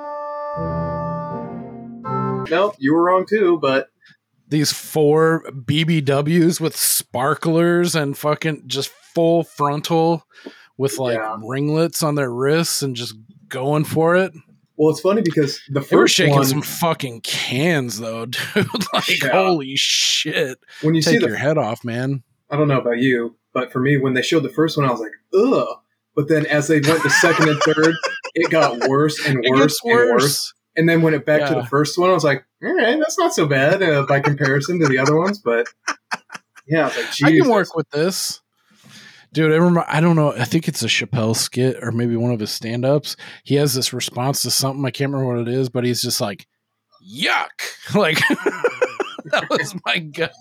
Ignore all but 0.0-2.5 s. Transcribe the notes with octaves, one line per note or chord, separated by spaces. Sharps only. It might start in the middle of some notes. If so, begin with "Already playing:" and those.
Already playing: D4
E2 C3 E3
C3 F3 A#3
C3 G3 C4 A4 C5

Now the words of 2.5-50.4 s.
no, you were wrong too. But these four bbws with sparklers and fucking just full frontal with like Yeah. ringlets on their wrists and just going for it well, it's funny because the They were first shaking one, some fucking cans though, dude. like Yeah. holy shit. when you see Take the your head off, man. I don't know about you, but for me, when they showed the first one, I was like, ugh. But then as they went to second and third, it got worse and It worse and worse. worse. And then when it back to the first one, I was like, all right, that's not so bad uh, by comparison to the other ones. But yeah, I was like, I can work with this. Dude, I remember I don't know, I think it's a Chappelle skit or maybe one of his stand-ups. He has this response to something, I can't remember what it is, but he's just like, yuck. Like that was my gut